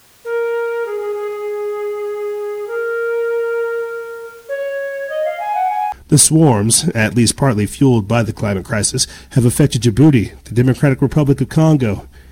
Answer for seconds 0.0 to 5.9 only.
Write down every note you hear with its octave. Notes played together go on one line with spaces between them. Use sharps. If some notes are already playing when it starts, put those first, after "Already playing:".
A#4
G#4
G#4
G#4
G#4
A#4
C#5
D#5
F5
G#5
F#5
G#5